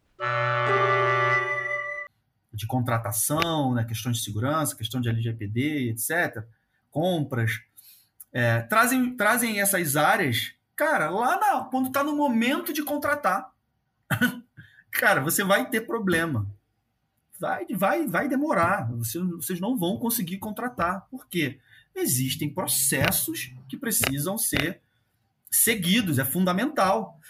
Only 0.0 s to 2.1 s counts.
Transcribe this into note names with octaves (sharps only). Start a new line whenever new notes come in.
B2 D5 E6
G4 G#4 E5 B6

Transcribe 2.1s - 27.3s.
de contratação, né, questões de segurança, questão de LGPD, etc., compras, é, trazem, trazem essas áreas, cara, lá na, quando está no momento de contratar. cara, você vai ter problema. Vai, vai, vai demorar. Você, vocês não vão conseguir contratar. Por quê? Existem processos que precisam ser seguidos, é fundamental.